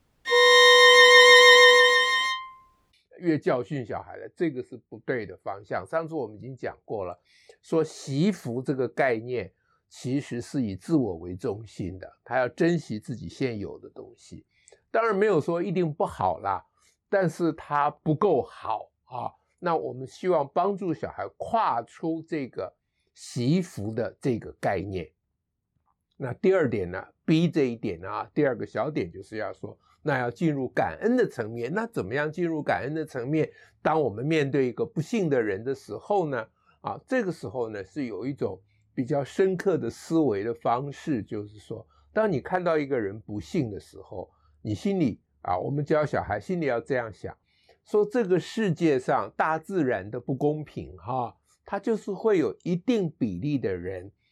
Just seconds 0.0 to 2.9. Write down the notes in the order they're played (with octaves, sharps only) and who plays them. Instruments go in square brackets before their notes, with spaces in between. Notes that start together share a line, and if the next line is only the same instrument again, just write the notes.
[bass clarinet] B4 [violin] C6 A#6